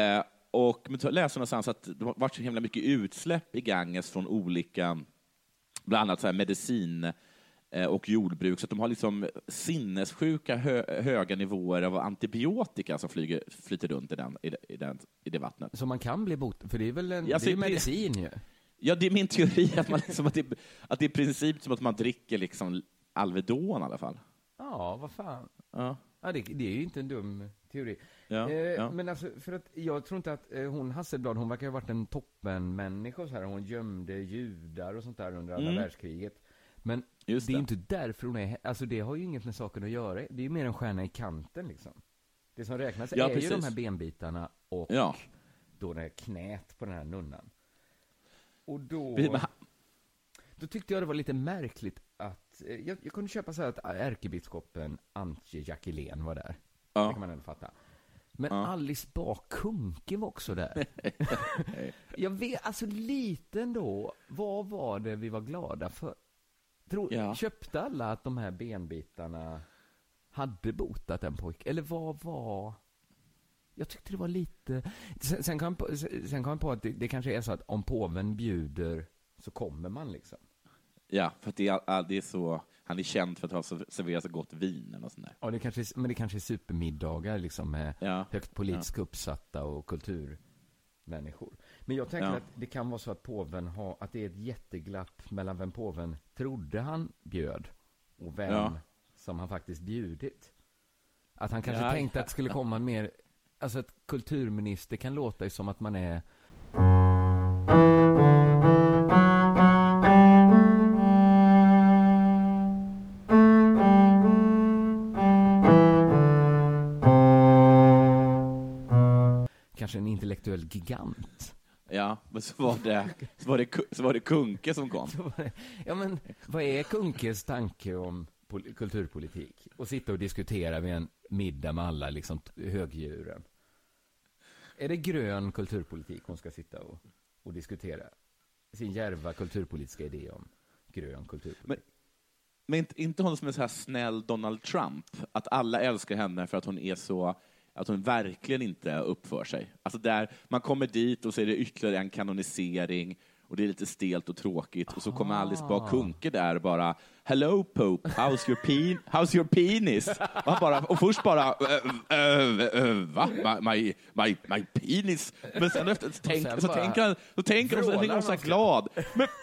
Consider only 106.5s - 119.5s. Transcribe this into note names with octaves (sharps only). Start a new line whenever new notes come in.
F#2
E3
D3
E3
F#3
F#3
G3
A3
G3
A3
G3
A3
G3
E3
D3
C3
B2